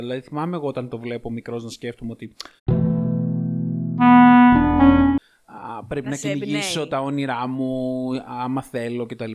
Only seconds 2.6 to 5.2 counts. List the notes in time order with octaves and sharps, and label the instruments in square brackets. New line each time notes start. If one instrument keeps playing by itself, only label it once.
[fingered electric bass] B2 E3 A3
[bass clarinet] B3
[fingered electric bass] E1 D4
[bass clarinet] C#4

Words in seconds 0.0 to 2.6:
Δηλαδή θυμάμαι εγώ όταν το βλέπω μικρός να σκέφτομαι ότι